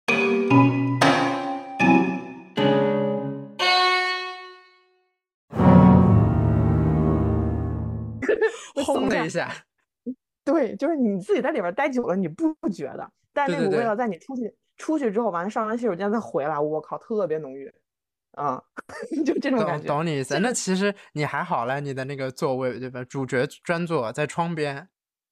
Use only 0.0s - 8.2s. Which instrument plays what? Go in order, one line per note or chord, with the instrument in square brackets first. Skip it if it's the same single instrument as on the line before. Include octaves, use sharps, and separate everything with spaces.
[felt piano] G3 A#3 [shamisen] B3 [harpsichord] C#5 D6 D#6
[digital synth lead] B2 [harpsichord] C#4 [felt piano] B5
[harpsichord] C#3 [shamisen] C4 C#4 F4 [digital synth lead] G5
[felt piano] C3 E3 F#3 [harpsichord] D5 G#5 A5
[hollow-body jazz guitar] C#3 G#3 D4
[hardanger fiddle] F#4
[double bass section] F#1 F2 B2 D3 F#3 A#3
A1 D#2 A2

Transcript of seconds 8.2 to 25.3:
轰的一下。对，就是你自己在里边待久了，你不觉得？但那股味道在你出去出去之后，完了上完洗手间再回来，我靠，特别浓郁。啊，就这种感觉，懂你意思。那其实你还好了，你的那个座位对吧？主角专座在窗边，